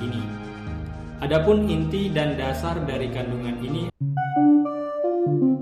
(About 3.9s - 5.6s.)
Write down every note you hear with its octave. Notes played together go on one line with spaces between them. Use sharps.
C#3
F#5
D4
D5
F4
D3
C4